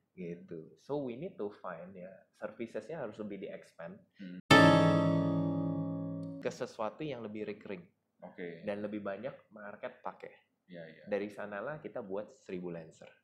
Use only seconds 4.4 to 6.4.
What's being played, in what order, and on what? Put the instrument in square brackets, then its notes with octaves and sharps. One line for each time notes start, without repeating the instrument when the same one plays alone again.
[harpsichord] G#2 E3 D#4 [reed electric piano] D#3 E4 D5 [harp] C#4 [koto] A4